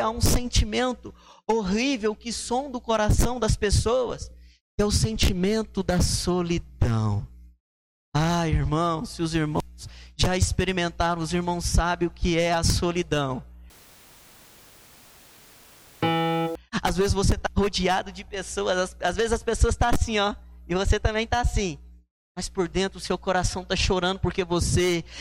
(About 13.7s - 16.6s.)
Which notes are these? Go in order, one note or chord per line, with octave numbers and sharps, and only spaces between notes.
E3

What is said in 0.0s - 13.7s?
Há um sentimento horrível que sonda o coração das pessoas, que é o sentimento da solidão. Ah, irmãos, se os irmãos já experimentaram, os irmãos sabem o que é a solidão.